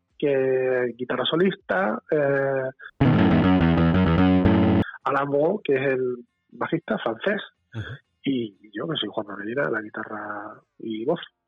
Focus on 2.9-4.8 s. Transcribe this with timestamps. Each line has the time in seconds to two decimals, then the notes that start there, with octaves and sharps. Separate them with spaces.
3.01 C#3
3.06 B2 D#3
3.14 G#2
3.18 F#2 A2
3.31 E2 G#2
3.44 F#2
3.61 E2
3.77 E2
3.94 F#2
4.06 E2
4.18 F#2
4.45 F#2 A2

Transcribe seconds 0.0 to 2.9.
que es guitarra solista, eh,